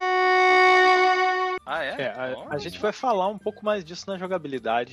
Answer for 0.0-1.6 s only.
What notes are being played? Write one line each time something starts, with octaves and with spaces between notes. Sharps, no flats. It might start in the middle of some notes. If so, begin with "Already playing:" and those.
Already playing: F#4